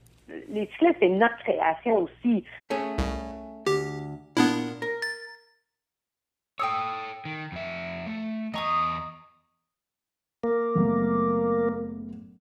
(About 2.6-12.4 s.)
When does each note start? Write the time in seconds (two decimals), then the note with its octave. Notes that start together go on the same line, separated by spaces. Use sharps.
2.70 A3 C#4 G#4
2.98 C2
3.67 D2 G4
4.37 A#2 B3 D4 E4
4.82 A#4
5.02 A6
6.59 A4 C#5 G5 D#6 E6
7.25 D#3
7.52 F2 E5
8.07 A3
8.54 E2 D#5 A#5 C#6 D#6
10.44 A#3
10.75 F#1 A3 B3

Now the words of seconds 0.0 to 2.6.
les cyclistes, c'est notre création aussi.